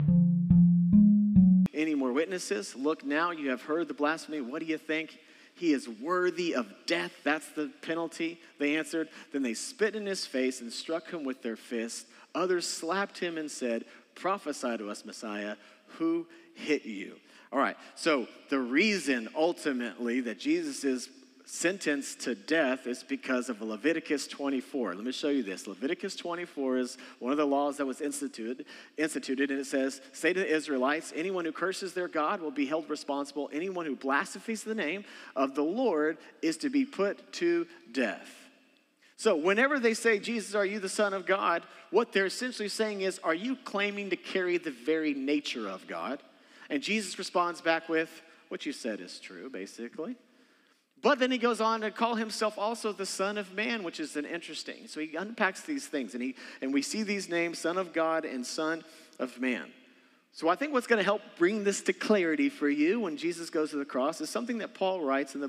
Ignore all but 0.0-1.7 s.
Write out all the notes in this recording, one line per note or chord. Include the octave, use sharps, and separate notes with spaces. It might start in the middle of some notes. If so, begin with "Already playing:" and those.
Already playing: D3
F3
F3
G#3
F#3